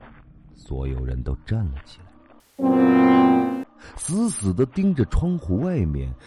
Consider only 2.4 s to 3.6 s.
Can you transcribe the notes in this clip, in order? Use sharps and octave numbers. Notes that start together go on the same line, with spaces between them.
F#2 A#2 B3 C4